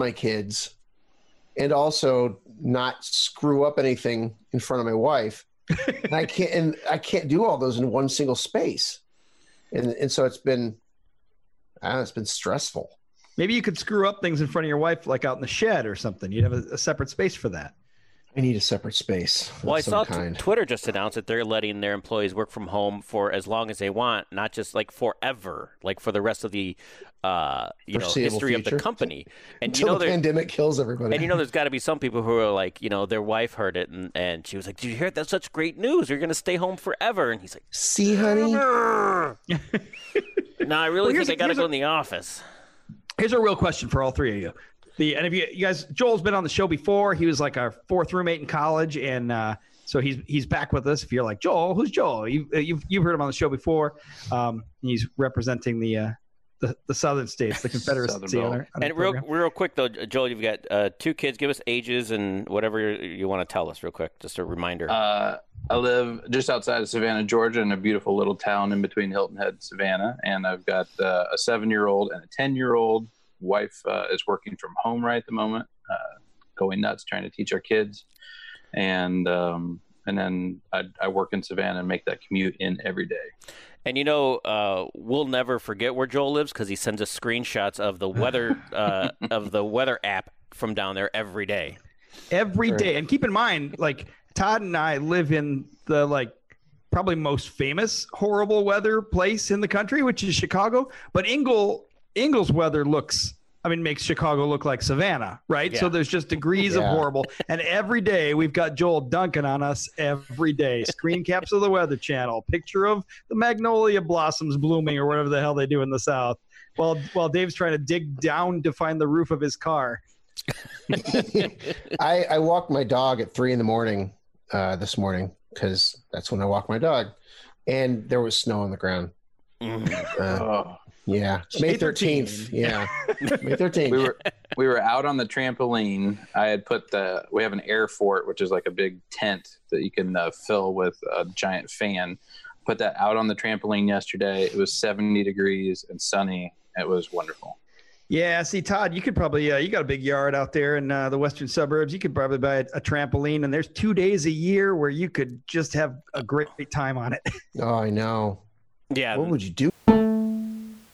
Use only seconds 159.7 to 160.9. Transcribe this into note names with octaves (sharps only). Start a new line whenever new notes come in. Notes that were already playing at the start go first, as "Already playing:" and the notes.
A3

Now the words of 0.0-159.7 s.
my kids, and also not screw up anything in front of my wife. And I can't, and I can't do all those in one single space, and and so it's been, it's been stressful. Maybe you could screw up things in front of your wife, like out in the shed or something. You'd have a, a separate space for that. I need a separate space. Well, I saw t- Twitter just announced that they're letting their employees work from home for as long as they want, not just like forever, like for the rest of the uh, you know Foreseeable history of the company. And until you know, the pandemic kills everybody. and you know, there's got to be some people who are like, you know, their wife heard it and, and she was like, "Did you hear it? That's such great news. You're going to stay home forever." And he's like, See, honey, "No, I really Well, think I got to go a- in the office." Here's a real question for all three of you. The and if you, you guys, Joel's been on the show before. He was like our fourth roommate in college, and uh, so he's he's back with us. If you're like Joel, who's Joel? You, uh, you've you've heard him on the show before. Um, he's representing the uh, the, the southern states, the Confederacy. Southern on our, on the And real, program. real quick though, Joel, you've got uh, two kids. Give us ages and whatever you want to tell us, real quick. Just a reminder. Uh, I live just outside of Savannah, Georgia, in a beautiful little town in between Hilton Head and Savannah. And I've got uh, a seven year old and a 10 year old. Wife uh, is working from home right at the moment, uh, going nuts trying to teach our kids. And um, and then I, I work in Savannah and make that commute in every day. And you know, uh, we'll never forget where Joel lives because he sends us screenshots of the weather uh, of the weather app from down there every day. every day. And keep in mind, like Todd and I live in the like probably most famous horrible weather place in the country, which is Chicago. But Ingle Ingle's weather looks I mean makes Chicago look like Savannah, right? So there's just degrees of horrible. And every day we've got Joel Duncan on us every day. Screen caps of the weather channel, picture of the magnolia blossoms blooming or whatever the hell they do in the south. While while Dave's trying to dig down to find the roof of his car. I, I walked my dog at three in the morning uh, this morning because that's when I walk my dog, and there was snow on the ground. Mm. Uh, Oh. Yeah, May May 13th. thirteenth. Yeah, May thirteenth. we were we were out on the trampoline. I had put the we have an air fort, which is like a big tent that you can uh, fill with a giant fan. Put that out on the trampoline yesterday. It was 70 degrees and sunny. It was wonderful. Yeah, see, Todd, you could probably uh, you got a big yard out there in uh, the western suburbs. You could probably buy a, a trampoline, and there's two days a year where you could just have a great time on it. Oh, I know. Yeah, What would you do